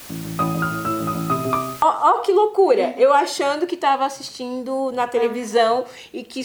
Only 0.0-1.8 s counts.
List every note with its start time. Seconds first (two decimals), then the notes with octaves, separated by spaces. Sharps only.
0.09 A1
0.24 A1
0.39 A1 D#6
0.55 A1
0.62 F6
0.69 A2
0.85 A2 E6
1.00 A1
1.07 D#6
1.15 A1
1.30 C3 D#6
1.45 C3
1.53 D6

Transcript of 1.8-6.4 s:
ó que loucura. Eu achando que tava assistindo na televisão e que